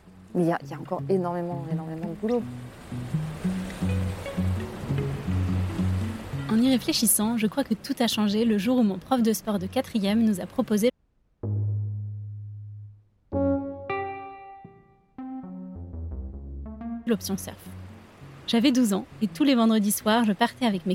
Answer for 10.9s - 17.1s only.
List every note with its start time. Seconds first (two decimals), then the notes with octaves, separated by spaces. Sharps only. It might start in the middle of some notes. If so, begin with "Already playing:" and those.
11.43 G#2
13.33 F#2 C#4
13.90 G4
15.18 C4
15.43 F#3
15.75 F2
15.93 E2
16.11 C2
16.33 C#2
16.66 A3
16.81 A#3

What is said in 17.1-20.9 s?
l'option surf. J'avais 12 ans et tous les vendredis soirs, je partais avec mes